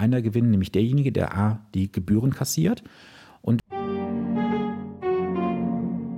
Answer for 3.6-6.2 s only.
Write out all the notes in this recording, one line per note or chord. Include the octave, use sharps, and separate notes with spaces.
F#2 D3 G3 A#3 G4
G#4
F2 C#3 F#3 A#3 F#4
F4